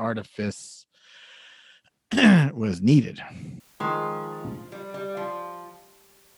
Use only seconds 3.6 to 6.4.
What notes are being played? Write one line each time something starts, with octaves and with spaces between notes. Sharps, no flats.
D#3 F3 G#3 D#4
G3
G3
F3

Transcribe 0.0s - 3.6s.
artifice was needed,